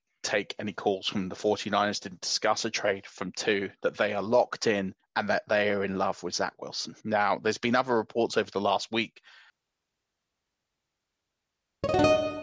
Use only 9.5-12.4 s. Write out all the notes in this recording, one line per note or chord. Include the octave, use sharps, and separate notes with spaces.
C#5
D#5
F#4
D4
D#5